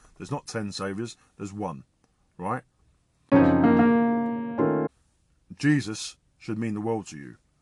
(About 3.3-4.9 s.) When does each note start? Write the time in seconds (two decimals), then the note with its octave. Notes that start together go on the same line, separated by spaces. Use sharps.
3.32 F#2 C#3 F3 C4 C#4 D#4
3.64 A#3
3.79 A#3
4.58 D#3 A3 C#4 F4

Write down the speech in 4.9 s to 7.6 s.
Jesus should mean the world to you,